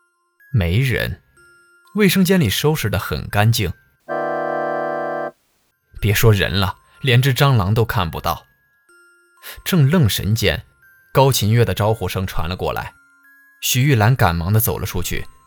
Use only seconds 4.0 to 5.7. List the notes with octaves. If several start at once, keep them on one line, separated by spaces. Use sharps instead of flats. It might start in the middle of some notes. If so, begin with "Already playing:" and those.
D#3 B3 F4 D5 E5 G6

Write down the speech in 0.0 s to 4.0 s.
没人。卫生间里收拾得很干净。